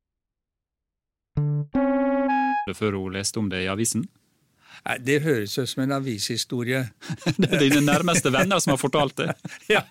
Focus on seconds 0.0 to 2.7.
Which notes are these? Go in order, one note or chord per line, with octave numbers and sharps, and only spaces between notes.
D3
C4 C#4
G#5